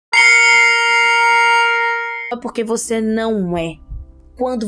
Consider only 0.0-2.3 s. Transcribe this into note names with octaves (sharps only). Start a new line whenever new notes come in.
A#4 A#5 C7 C#7 G7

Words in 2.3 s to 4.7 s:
é porque você não é quando